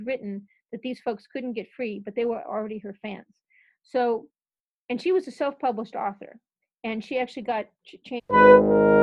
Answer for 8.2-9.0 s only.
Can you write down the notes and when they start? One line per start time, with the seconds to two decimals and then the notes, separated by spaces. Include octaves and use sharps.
8.31 G#1 G#2 D#3 B4
8.66 A#4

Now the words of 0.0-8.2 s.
written that these folks couldn't get free but they were already her fans so and she was a self-published author and she actually got ch-